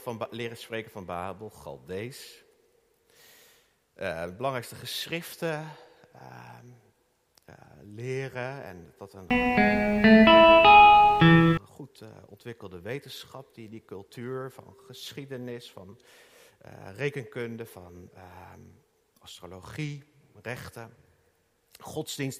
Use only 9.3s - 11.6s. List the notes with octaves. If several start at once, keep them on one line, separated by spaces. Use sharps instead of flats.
B3
G#3
A3
E4
G#4
E3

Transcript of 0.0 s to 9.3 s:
van, leren spreken van Babel, Galdees. De belangrijkste geschriften, uh, leren en dat een